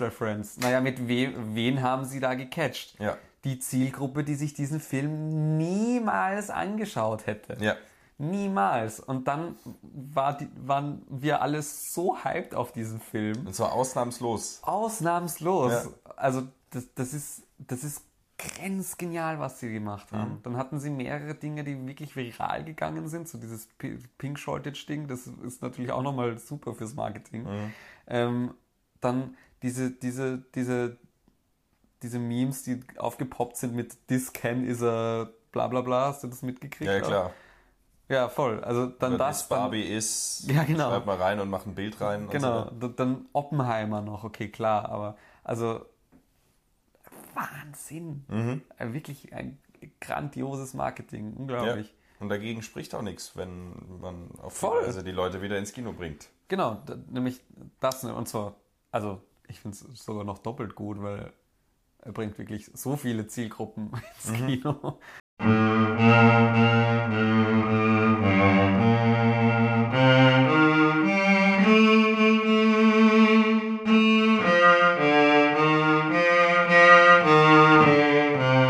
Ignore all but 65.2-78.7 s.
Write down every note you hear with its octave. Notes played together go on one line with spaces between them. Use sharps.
A2
A#2
A#2
A2
A2
G2
A#2
C3
D#3
G3
A3
A3
A3
A3
F3
D3
D#3
F3
F3
D#3
D3
C3